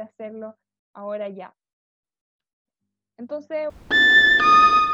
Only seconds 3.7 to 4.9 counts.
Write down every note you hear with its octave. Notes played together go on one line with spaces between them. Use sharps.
A6
D#6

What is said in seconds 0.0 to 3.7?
a hacerlo ahora ya. Entonces,